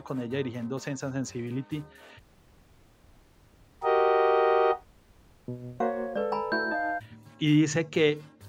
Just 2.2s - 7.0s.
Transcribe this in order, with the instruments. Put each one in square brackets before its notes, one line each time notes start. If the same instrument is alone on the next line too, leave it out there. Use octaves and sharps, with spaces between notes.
[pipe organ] F#4 G4 A#4 D#5
[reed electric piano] B2
[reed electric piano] A#3 F#4 C5 [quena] C#5 [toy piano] F5
[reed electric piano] G#3 [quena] A4 [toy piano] B4 D5
[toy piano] G#5 A#5 B5
[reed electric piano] A3 E4 F#4 [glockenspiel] G6
[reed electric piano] D#4 A5 [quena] F5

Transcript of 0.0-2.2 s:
con ella dirigiendo Sense and Sensibility,